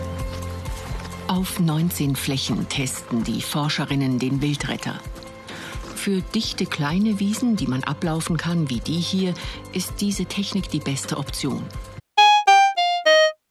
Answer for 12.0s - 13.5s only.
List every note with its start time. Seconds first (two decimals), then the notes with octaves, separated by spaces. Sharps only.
12.18 G#5
12.48 G5
12.77 F5
13.06 D#5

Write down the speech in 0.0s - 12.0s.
Auf 19 Flächen testen die Forscherinnen den Wildretter. Für dichte kleine Wiesen, die man ablaufen kann, wie die hier, ist diese Technik die beste Option.